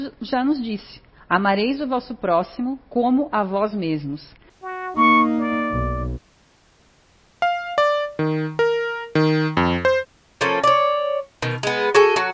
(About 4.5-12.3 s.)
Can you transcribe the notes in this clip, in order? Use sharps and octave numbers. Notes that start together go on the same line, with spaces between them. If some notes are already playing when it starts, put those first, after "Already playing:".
F#4
A#3 D#4 C#6
D5
B1
F5
D5
D#3
A#4
D#3
F2
C5
F3 A3 A#3 C#4
C#5 D5
B2 D#3
G#3 B3
F#4 G#4 A4 G#5
F#3 F#4